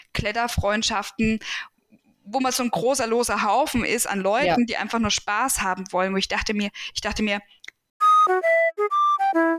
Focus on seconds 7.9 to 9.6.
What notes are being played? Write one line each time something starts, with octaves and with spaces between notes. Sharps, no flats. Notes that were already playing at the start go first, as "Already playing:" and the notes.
D#6
F#4
E5
G#4
D6
G5
E4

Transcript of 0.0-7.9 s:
Kletterfreundschaften, wo man so ein großer, loser Haufen ist an Leuten, die einfach nur Spaß haben wollen, wo ich dachte mir, ich dachte mir,